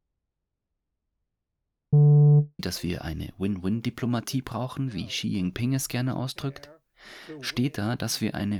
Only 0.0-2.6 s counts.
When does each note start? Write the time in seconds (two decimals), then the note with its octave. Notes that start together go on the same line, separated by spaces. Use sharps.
1.93 D3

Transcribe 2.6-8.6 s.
dass wir eine Win-Win-Diplomatie brauchen, wie Xi Jinping es gerne ausdrückt? Steht da, dass wir eine